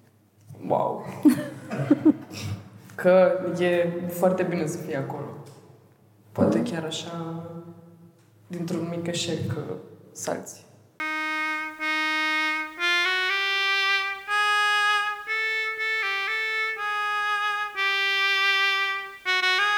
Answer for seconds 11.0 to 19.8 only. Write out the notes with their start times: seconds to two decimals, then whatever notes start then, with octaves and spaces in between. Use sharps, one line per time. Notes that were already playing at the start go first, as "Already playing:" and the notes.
Already playing: D#4
11.81 D#4
12.80 F4
13.05 F#4
13.30 G4
14.29 G#4
15.28 A4
15.79 A4
16.03 G4
16.28 A4
16.78 G#4
17.77 G4
19.26 F#4
19.42 F#4
19.59 G#4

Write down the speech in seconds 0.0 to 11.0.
Wow! că e foarte bine să fii acolo. Poate chiar așa, dintr-un mic eșec, salți.